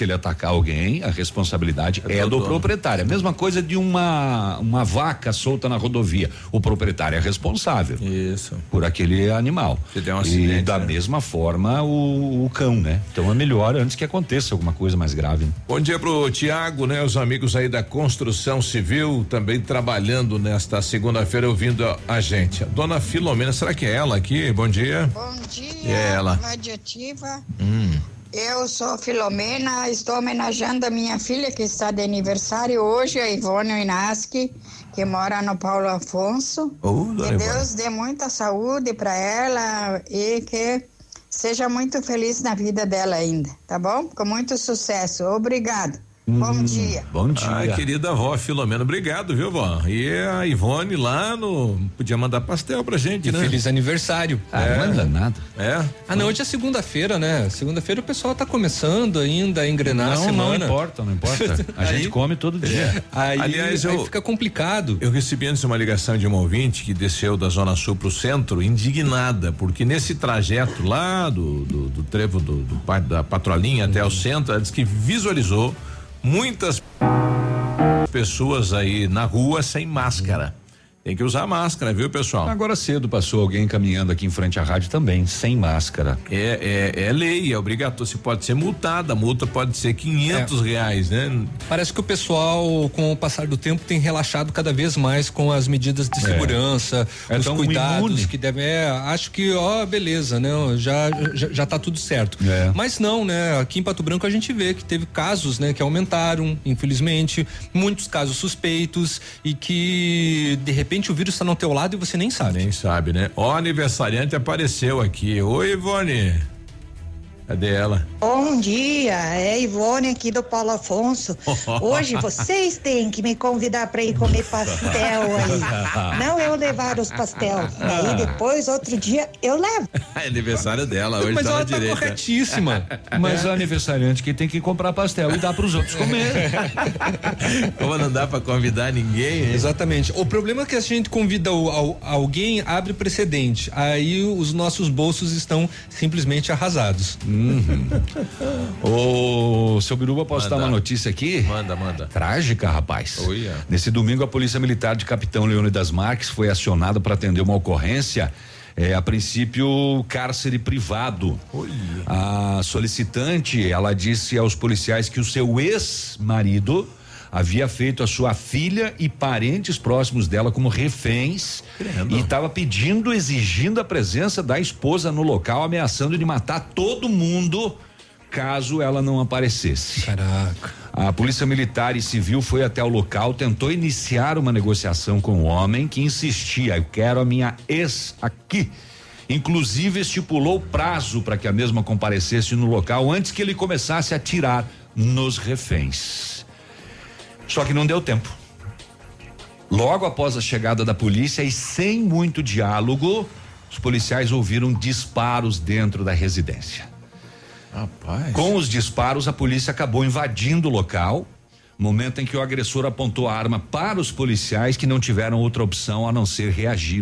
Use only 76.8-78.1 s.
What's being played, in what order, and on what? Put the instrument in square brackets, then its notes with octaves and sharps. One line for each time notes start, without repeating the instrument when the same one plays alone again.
[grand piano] C#2 B2 G#3 D#4
D#2 D#3 A#3 E4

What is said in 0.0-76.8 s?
ele atacar alguém, a responsabilidade É é, do do, proprietário. A mesma coisa de uma uma vaca solta na rodovia. O proprietário é responsável. Isso. Por aquele animal. Se der um e acidente, da né? mesma forma o, o cão, né? Então é melhor antes que aconteça alguma coisa mais grave. né? Bom dia pro Tiago, né? Os amigos aí da construção civil também trabalhando nesta segunda-feira ouvindo a, a gente. A dona Filomena, será que é ela aqui? Bom dia. Bom dia, É ela. Radioativa. Hum. Eu sou Filomena, estou homenageando a minha filha que está de aniversário hoje, a Ivone Inaski, que mora no Paulo Afonso. Dona que. Deus dê muita saúde para ela e que seja muito feliz na vida dela ainda, tá bom? Com muito sucesso. Obrigado. Bom dia. Bom dia. Ai, querida avó Filomena, obrigado, viu, vó? E a Ivone lá no. Podia mandar pastel pra gente, E né? feliz aniversário. Ah, manda nada. É? Ah, não, hoje é segunda-feira, né? Segunda-feira o pessoal tá começando ainda a engrenar a Não, semana. não importa, não importa. A Aí- gente come todo dia. É. Aí, Aliás, aí eu- fica complicado. Eu recebi antes uma ligação de uma ouvinte que desceu da Zona Sul pro centro, indignada, porque nesse trajeto lá do, do, do trevo do, do da patrolinha até o centro, ela disse que visualizou muitas